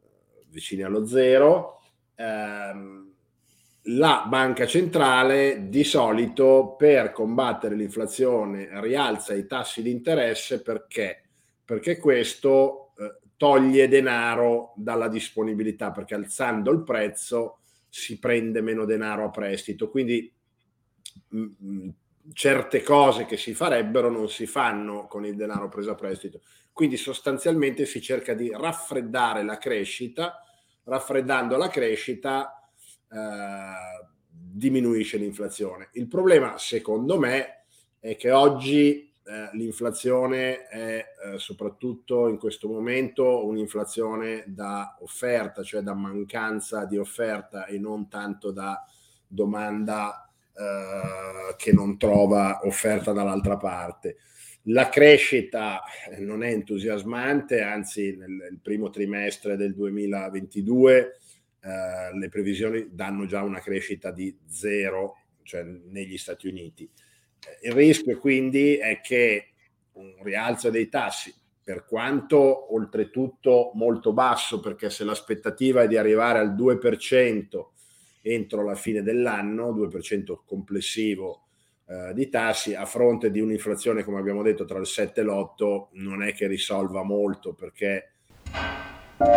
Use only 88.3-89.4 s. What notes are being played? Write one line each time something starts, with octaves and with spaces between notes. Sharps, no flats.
D5 F5